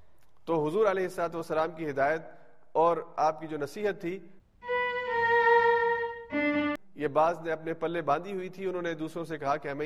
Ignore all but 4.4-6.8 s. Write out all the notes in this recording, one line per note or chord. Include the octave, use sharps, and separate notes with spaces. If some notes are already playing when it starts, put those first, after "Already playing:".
B4
A#4
D4